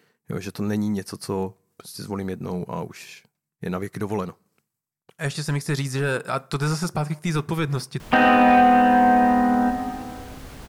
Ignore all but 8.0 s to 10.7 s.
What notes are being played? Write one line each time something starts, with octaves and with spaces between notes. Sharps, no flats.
G#3 B3 C4 D#4